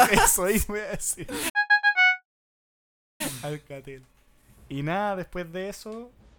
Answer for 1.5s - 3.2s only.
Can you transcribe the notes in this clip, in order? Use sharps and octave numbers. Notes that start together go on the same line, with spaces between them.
G#5
G#5
G#5
F#5